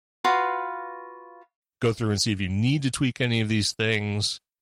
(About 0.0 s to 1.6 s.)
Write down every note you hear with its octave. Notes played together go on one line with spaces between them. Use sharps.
F4 F#4 B4 F5